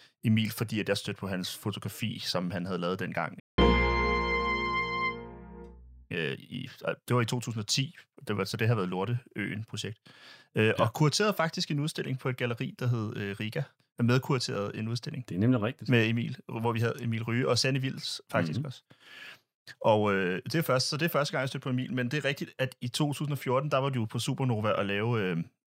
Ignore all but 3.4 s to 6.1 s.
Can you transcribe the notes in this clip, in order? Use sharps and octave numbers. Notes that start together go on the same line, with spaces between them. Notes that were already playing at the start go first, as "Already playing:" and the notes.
B1 F3 G#3 A#3 C6